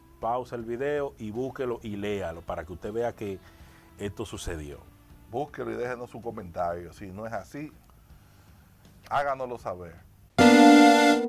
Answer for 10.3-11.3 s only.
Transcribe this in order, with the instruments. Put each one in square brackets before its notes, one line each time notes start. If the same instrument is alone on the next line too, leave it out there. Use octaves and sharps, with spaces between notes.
[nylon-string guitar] A#3 B3 [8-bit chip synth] D4 F5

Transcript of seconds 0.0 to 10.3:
pausa el video y búsquelo y léalo para que usted vea que esto sucedió. Búsquelo y déjenos su comentario. Si no es así, háganoslo saber.